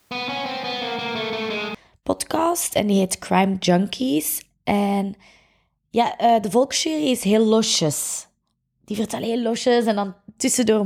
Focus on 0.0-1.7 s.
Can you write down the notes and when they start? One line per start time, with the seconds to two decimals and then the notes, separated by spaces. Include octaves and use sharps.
0.12 B3
0.29 C#4
0.46 C4
0.64 B3
0.81 A#3
0.99 A#3
1.15 A3
1.33 A3
1.50 G#3